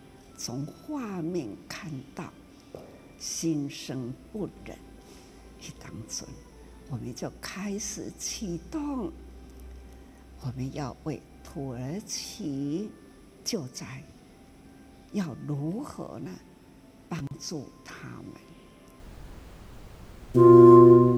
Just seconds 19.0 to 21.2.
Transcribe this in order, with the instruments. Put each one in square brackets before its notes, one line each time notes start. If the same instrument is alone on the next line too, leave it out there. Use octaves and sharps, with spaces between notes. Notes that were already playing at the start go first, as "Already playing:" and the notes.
[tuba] B2 [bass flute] F4